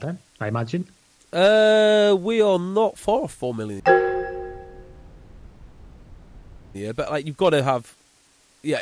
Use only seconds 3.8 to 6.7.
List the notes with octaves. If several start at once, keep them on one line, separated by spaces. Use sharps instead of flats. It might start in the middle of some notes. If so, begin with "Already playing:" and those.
F#4 A#4 C5 G5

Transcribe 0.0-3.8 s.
then, I imagine. Uh, we are not far off four million